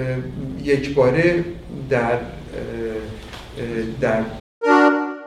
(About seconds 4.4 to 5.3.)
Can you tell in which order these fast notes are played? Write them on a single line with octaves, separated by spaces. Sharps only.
A#4 D4 F#4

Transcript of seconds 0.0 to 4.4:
یک باره در در